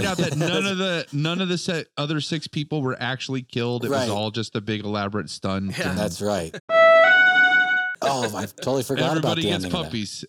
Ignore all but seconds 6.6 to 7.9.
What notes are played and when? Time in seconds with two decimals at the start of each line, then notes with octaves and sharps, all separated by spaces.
6.71 E5
7.04 F#5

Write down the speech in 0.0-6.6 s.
out that none of the none of the set, other six people were actually killed. It Right. was all just a big elaborate stunt. Yeah. and That's right.